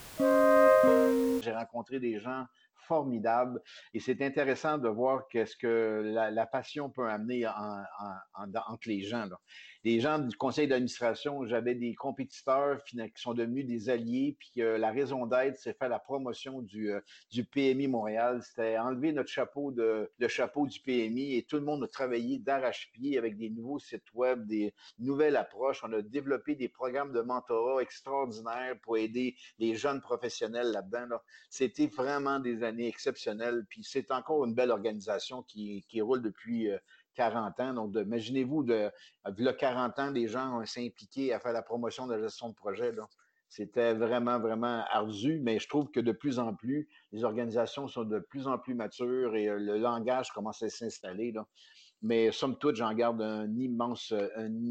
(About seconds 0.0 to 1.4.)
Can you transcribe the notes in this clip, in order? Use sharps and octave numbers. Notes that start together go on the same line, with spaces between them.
C#4 C5 D#5
C4 A#4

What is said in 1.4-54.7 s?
J'ai rencontré des gens formidable. Et c'est intéressant de voir qu'est-ce que la, passion peut amener entre les gens. Les gens du conseil d'administration, j'avais des compétiteurs qui sont devenus des alliés, puis la raison d'être, c'est faire la promotion du, euh, PMI Montréal. C'était enlever notre chapeau de le chapeau du PMI et tout le monde a travaillé d'arrache-pied avec des nouveaux sites web, des nouvelles approches. On a développé des programmes de mentorat extraordinaires pour aider les jeunes professionnels là-dedans. Là. C'était vraiment des années exceptionnelles. Puis c'est encore une belle organisation qui, qui roule depuis 40 euh, ans. Donc, imaginez-vous, de, de 40 ans, des gens ont s'impliqué à faire la promotion de la gestion de projet. C'était vraiment, vraiment ardu, mais je trouve que de plus en plus, les organisations sont de plus en plus matures et euh, le langage commence à s'installer. Mais somme toute, j'en garde un immense, un